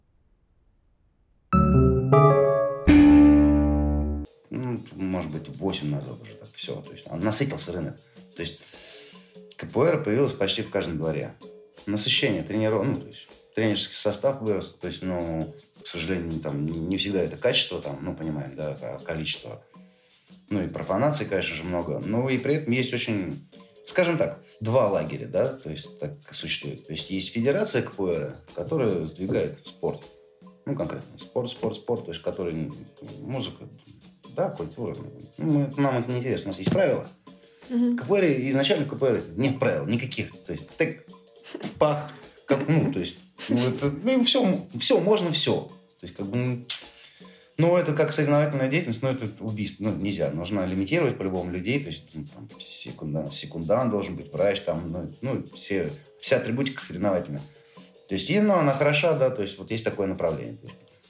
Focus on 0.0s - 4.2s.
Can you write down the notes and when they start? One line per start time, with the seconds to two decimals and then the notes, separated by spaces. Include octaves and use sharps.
1.53 D2 F#3 E6
1.74 C3
2.12 D3 G#4 E5 D6
2.30 C#5
2.87 D2 D4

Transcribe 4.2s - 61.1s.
ну, может быть, 8 назад уже так все. То есть он насытился рынок. То есть КПР появилась почти в каждом дворе. Насыщение тренеров, ну, то есть тренерский состав вырос. То есть, ну, к сожалению, там, не, не всегда это качество, там, ну, понимаем, да, а количество. Ну, и профанации, конечно же, много. Но и при этом есть очень, скажем так, два лагеря, да, то есть так существует. То есть есть федерация КПР, которая сдвигает спорт. Ну, конкретно спорт, спорт, спорт, то есть который музыка, да, культура. Ну, мы- нам это не интересно, у нас есть правила. Мгм. КПР, изначально КПР нет правил никаких. То есть так в пах, как, ну, то есть, ну, это, ну, все, все, можно все. То есть, как бы, ну, это как соревновательная деятельность, но это убийство, ну, нельзя. Нужно лимитировать по-любому людей, то есть, ну, там, секундант, секундант должен быть, врач, там, ну, ну, все, вся атрибутика соревновательная. То есть, и, ну, она хороша, да, то есть, вот есть такое направление.